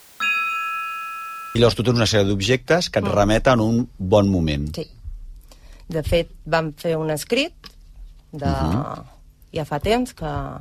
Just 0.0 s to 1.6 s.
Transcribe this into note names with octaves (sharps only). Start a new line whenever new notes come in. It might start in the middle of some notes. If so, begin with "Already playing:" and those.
E6 G#6 D#7 F7